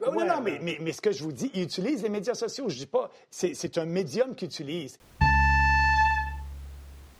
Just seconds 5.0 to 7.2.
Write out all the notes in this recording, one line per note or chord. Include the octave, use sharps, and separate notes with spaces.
C#2 A5